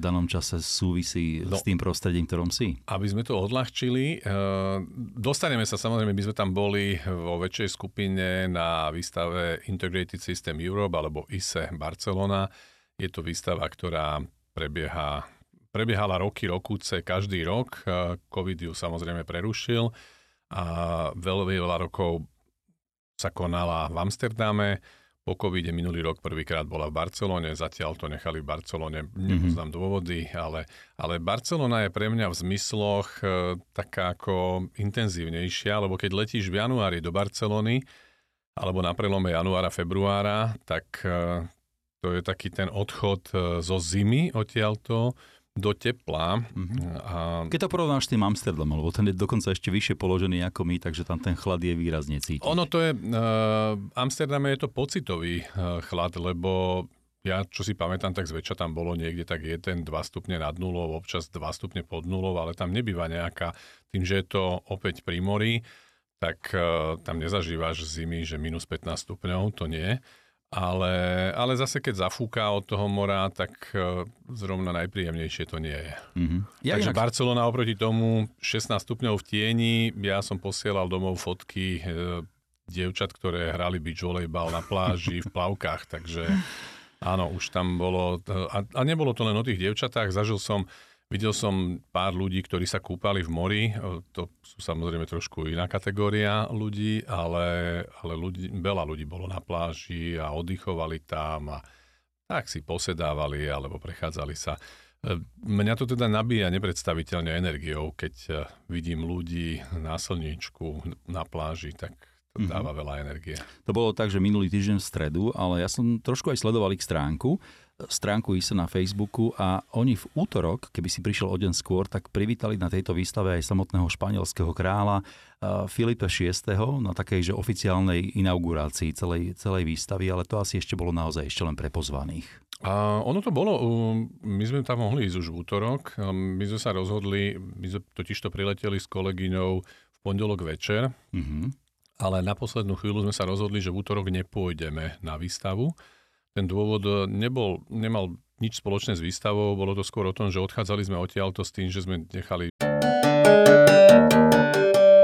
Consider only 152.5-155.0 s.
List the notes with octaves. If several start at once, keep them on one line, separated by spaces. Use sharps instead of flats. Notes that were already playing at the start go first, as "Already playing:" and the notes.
D2
B3
D3
G#3
D3
G3
D#2
D#2
D3
G3
G3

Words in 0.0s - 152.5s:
danom čase súvisí no, s tým prostredím, ktorom si. Aby sme to odľahčili, e, dostaneme sa samozrejme, my sme tam boli vo väčšej skupine na výstave Integrated System Europe alebo ISE Barcelona. Je to výstava, ktorá prebieha, prebiehala roky, rokúce, každý rok. COVID ju samozrejme prerušil a veľmi veľa rokov sa konala v Amsterdame. Po covide minulý rok prvýkrát bola v Barcelone, zatiaľ to nechali v Barcelone, nepoznám mm-hmm. dôvody, ale, ale Barcelona je pre mňa v zmysloch e, taká ako intenzívnejšia, lebo keď letíš v januári do Barcelony, alebo na prelome januára, februára, tak e, to je taký ten odchod e, zo zimy odtiaľto do tepla. Mm-hmm. A... Keď to porovnáš s tým Amsterdamom, lebo ten je dokonca ešte vyššie položený ako my, takže tam ten chlad je výrazne cítiť. Ono to je, uh, Amsterdame je to pocitový uh, chlad, lebo ja, čo si pamätám, tak zväčša tam bolo niekde tak 1-2 stupne nad nulou, občas 2 stupne pod nulou, ale tam nebýva nejaká, tým, že je to opäť pri mori, tak uh, tam nezažívaš zimy, že minus 15 stupňov, to nie. Ale, ale zase keď zafúka od toho mora, tak e, zrovna najpríjemnejšie to nie je. Mm-hmm. Ja Takže inak... Barcelona oproti tomu 16 stupňov v tieni, ja som posielal domov fotky e, dievčat, ktoré hrali beach volejbal na pláži v plavkách, takže áno, už tam bolo, a, a nebolo to len o tých dievčatách, zažil som Videl som pár ľudí, ktorí sa kúpali v mori, to sú samozrejme trošku iná kategória ľudí, ale, ale ľudí, veľa ľudí bolo na pláži a oddychovali tam a tak si posedávali alebo prechádzali sa. E, mňa to teda nabíja nepredstaviteľne energiou, keď e, vidím ľudí na slniečku, na pláži, tak to mm-hmm. dáva veľa energie. To bolo tak, že minulý týždeň v stredu, ale ja som trošku aj sledoval ich stránku stránku ISA na Facebooku a oni v útorok, keby si prišiel o deň skôr, tak privítali na tejto výstave aj samotného španielského kráľa eh, Filipe VI. na takej že oficiálnej inaugurácii celej, celej výstavy, ale to asi ešte bolo naozaj ešte len pre pozvaných. A ono to bolo, my sme tam mohli ísť už v útorok, my sme sa rozhodli, my sme totiž to prileteli s kolegyňou v pondelok večer, mm-hmm. ale na poslednú chvíľu sme sa rozhodli, že v útorok nepôjdeme na výstavu, ten dôvod e, nebol, nemal nič spoločné s výstavou, bolo to skôr o tom, že odchádzali sme odtiaľto s tým, že sme nechali